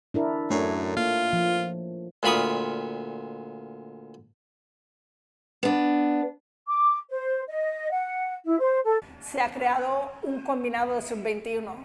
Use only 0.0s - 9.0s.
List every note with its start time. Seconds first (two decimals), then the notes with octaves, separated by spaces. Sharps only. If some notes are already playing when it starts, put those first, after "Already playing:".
0.14 D4 E4 A#4
0.50 F#2 A3 D4 C#5
0.97 A#3 F4
1.33 F3
2.23 D2 A#2 F4 B5 C#6 D#6
5.63 B3 D4
6.68 D6
7.09 C5
7.48 D#5
7.90 F#5
8.45 E4
8.59 C5
8.84 A4